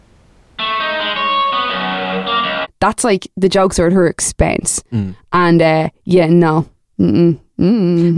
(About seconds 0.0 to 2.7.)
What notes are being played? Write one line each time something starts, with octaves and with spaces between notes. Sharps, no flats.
A3
D#4
G#3
C#5
B3
F#2
A#3
C#2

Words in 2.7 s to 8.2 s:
That's like the jokes are at her expense. Mm. And uh, yeah, no. Mm-mm. Mm-mm.